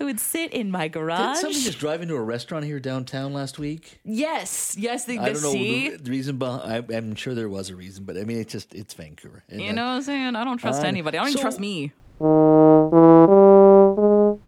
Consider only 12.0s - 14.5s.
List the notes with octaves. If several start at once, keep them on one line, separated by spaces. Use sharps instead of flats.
D#3
E3
G3
G#3